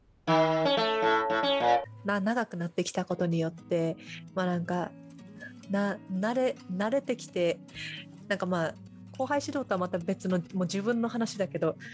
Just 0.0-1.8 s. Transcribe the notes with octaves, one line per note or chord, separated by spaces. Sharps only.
D#3
C#4
A3
A2
A2
C#4
A#2